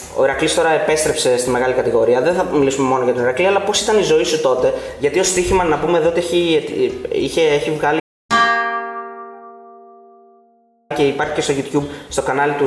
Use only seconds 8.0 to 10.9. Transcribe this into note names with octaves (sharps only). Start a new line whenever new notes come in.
A#3 G4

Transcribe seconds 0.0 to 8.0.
ο Ηρακλής τώρα επέστρεψε στη μεγάλη κατηγορία. Δεν θα μιλήσουμε μόνο για τον Ηρακλή, αλλά πώς ήταν η ζωή σου τότε; Γιατί ως στοίχημα, να πούμε εδώ ότι έχει, είχε, έχει βγάλει